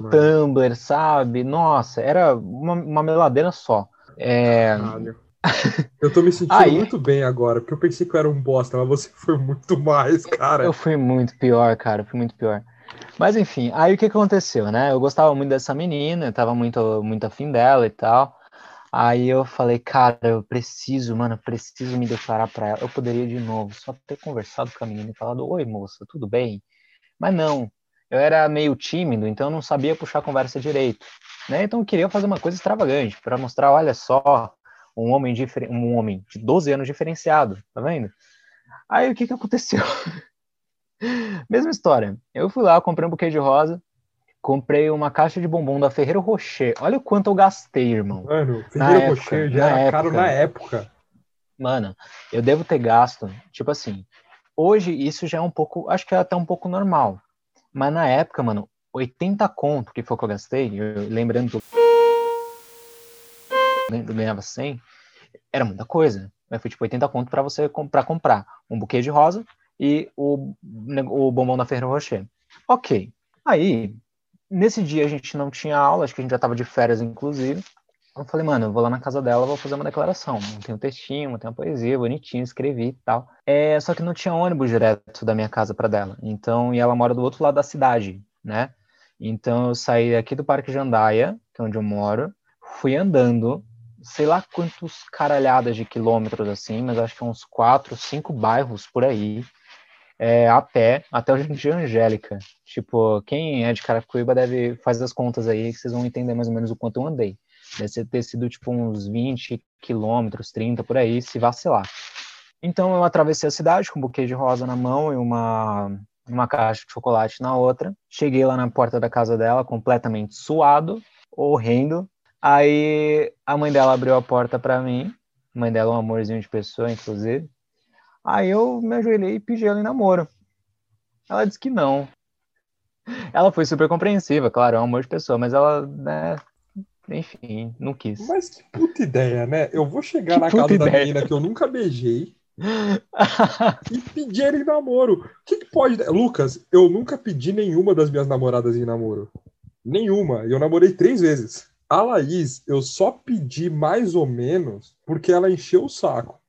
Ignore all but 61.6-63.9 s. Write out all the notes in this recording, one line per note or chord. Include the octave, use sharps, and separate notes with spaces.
A#4
C5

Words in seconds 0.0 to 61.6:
Tumblr, sabe? Nossa, era uma, uma meladeira só. É, Caralho. Eu tô me sentindo Aí- muito bem agora, porque eu pensei que eu era um bosta, mas você foi muito mais, cara. Eu fui muito pior, cara, fui muito pior. Mas enfim, aí o que aconteceu, né? Eu gostava muito dessa menina, eu tava muito, muito afim dela e tal. Aí eu falei, cara, eu preciso, mano, eu preciso me declarar pra ela. Eu poderia de novo só ter conversado com a menina e falado, oi, moça, tudo bem? Mas não, eu era meio tímido, então eu não sabia puxar a conversa direito, né? Então eu queria fazer uma coisa extravagante pra mostrar, olha só, um homem, um homem de 12 anos diferenciado, tá vendo? Aí o que que aconteceu? Mesma história. Eu fui lá, comprei um buquê de rosa, comprei uma caixa de bombom da Ferreiro Rocher. Olha o quanto eu gastei, irmão. Mano, época, Rocher já era caro época. na época. Mano, eu devo ter gasto, tipo assim, hoje isso já é um pouco, acho que é até um pouco normal. Mas na época, mano, 80 conto, que foi que eu gastei, eu- lembrando que eu